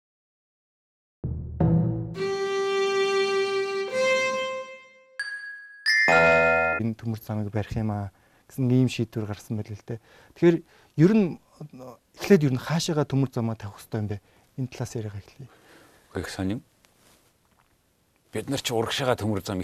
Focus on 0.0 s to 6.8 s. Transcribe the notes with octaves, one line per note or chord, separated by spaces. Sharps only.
D#1
A#1 G2 E3
G4
C5
G#6
A6 A#6 C7
E2 F6 D#7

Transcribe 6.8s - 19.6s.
энэ төмөр замыг барих юм аа гэсэн ийм шийдвэр гарсан байл л дээ. Тэгэхээр ер нь эхлээд ер нь хаашаага төмөр замаа тавих хэрэгтэй юм бэ? Энэ талаас яриага эхлэе. Их сонин. Бид нар ч урагшаага төмөр зам